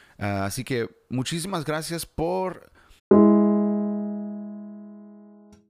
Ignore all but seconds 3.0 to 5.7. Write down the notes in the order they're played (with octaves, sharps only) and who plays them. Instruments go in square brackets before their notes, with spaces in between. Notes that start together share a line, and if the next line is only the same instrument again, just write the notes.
[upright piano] G#3 E4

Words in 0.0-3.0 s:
Ah, así que muchísimas gracias por